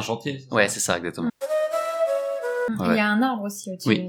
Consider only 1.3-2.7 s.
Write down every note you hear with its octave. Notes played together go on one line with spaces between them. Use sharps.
C#5
D#5
E5
C#5
B4